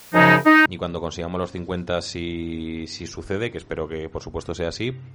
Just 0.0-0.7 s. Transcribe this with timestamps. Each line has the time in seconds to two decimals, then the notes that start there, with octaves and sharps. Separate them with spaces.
0.13 F#2 C#3 F3 G#3 D#4
0.46 D#4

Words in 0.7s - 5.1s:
Y cuando consigamos los 50, si, si sucede, que espero que por supuesto sea así,